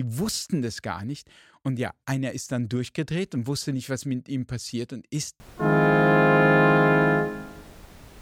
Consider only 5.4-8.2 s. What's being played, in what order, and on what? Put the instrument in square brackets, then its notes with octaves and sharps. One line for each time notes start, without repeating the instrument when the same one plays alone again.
[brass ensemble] D#3 F3 G#3 C4 E4 F4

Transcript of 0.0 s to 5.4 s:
Die wussten das gar nicht. Und ja, einer ist dann durchgedreht und wusste nicht, was mit ihm passiert und ist